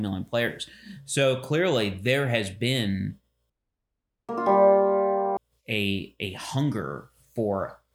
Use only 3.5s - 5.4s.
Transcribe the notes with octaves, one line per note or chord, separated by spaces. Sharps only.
A#3
F4
G3